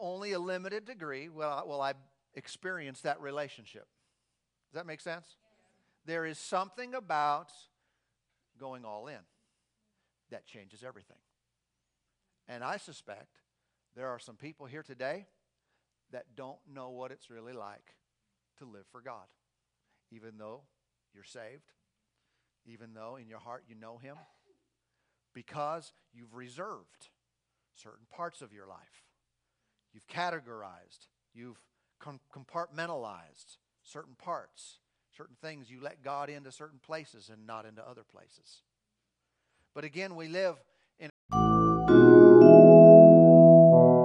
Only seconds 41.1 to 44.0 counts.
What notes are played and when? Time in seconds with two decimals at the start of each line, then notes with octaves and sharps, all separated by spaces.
41.32 A1 F#5 D6
41.88 B2 G#3 C4 D#4 F4 F#4
42.41 E3 B3 E5
43.71 B2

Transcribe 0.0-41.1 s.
only a limited degree will, will I experience that relationship. Does that make sense? There is something about going all in that changes everything. And I suspect there are some people here today that don't know what it's really like to live for God. Even though you're saved, even though in your heart you know Him, because you've reserved certain parts of your life. You've categorized, you've compartmentalized certain parts, certain things. You let God into certain places and not into other places. But again, we live in